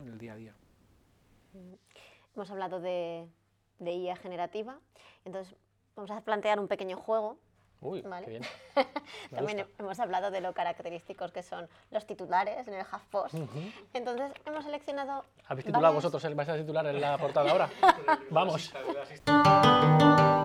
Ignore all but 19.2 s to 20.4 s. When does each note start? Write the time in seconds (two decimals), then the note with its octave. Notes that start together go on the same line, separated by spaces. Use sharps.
19.27 D4
19.45 G3
19.63 B3
19.82 D#3
20.00 D4
20.18 G3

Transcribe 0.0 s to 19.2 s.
en el día a día. Hemos hablado de, de IA generativa. Entonces, vamos a plantear un pequeño juego. Uy, ¿vale? qué bien. También hemos hablado de lo característicos que son los titulares en el HuffPost. Entonces, hemos seleccionado. ¿Habéis titulado vosotros? el ¿Vais a titular en la portada ahora? Vamos.